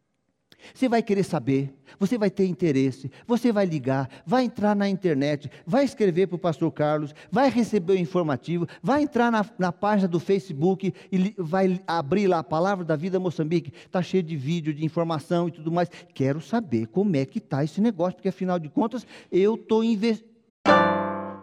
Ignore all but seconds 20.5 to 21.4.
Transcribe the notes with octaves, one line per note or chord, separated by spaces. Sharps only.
G2 F3 E4 G4 D5 F#6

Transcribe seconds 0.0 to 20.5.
Você vai querer saber, você vai ter interesse, você vai ligar, vai entrar na internet, vai escrever para o pastor Carlos, vai receber o informativo, vai entrar na, na página do Facebook e vai abrir lá a palavra da vida Moçambique, está cheio de vídeo, de informação e tudo mais. Quero saber como é que está esse negócio, porque afinal de contas eu estou investindo.